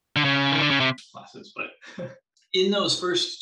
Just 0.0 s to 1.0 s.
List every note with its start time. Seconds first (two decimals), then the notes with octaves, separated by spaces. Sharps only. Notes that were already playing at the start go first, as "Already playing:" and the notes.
0.16 D3
0.24 C#3
0.52 D#3
0.61 D3
0.70 C#3
0.80 C3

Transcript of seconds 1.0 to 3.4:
of classes, but in those first